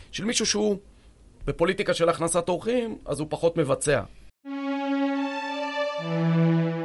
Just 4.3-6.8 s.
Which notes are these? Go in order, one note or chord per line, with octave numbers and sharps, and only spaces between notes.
C#4
A5
D5
E3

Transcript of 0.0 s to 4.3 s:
של מישהו שהוא בפוליטיקה של הכנסת אורחים, אז הוא פחות מבצע.